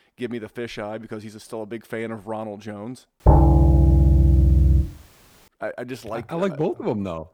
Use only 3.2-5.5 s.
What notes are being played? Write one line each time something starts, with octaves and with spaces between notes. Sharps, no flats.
F1 C2 D3 E3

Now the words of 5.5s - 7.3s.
I, I just like I like both of them though.